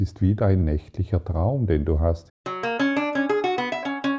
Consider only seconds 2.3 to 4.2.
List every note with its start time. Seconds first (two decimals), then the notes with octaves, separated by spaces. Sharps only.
2.46 F#3
2.63 A#3
2.79 C#4
2.96 D4
3.15 C#4
3.29 G#4
3.44 F#4
3.58 B3
3.72 E5
3.85 C#4
4.04 C#4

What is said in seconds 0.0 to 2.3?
ist wie dein nächtlicher Traum, den du hast